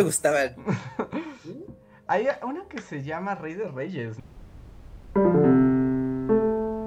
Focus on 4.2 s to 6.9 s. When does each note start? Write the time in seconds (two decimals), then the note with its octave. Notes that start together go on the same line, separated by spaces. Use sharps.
5.16 G3
5.25 F3
5.34 D3
5.44 C3
6.29 A3